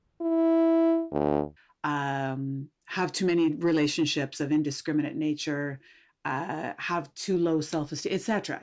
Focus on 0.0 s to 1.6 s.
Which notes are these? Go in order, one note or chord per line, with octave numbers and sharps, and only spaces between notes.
E4
D2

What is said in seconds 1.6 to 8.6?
um, have too many relationships of indiscriminate nature, uh, have too low self-esteem, etc.